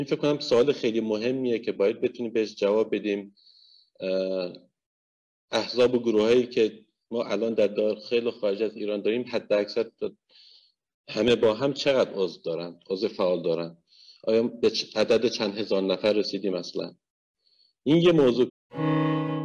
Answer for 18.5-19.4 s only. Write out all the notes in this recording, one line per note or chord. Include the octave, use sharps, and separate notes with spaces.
D#3 C#4 B4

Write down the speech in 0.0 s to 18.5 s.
فکر کنم سوال خیلی مهمیه که باید بتونیم بهش جواب بدیم. احزاب و گروه هایی که ما الان در داخل و خارج از ایران داریم حد اکثر همه با هم چقدر عضو دارن؟ عضو فعال دارن؟ آیا به عدد چند هزار نفر رسیدیم اصلا؟ این یه موضوع